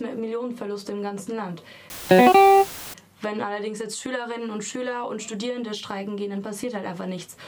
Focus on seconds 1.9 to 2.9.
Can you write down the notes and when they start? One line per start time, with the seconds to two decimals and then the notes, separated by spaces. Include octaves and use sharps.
2.11 F#3
2.19 B3
2.27 F#4
2.34 G4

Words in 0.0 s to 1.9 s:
Millionenverluste im ganzen Land.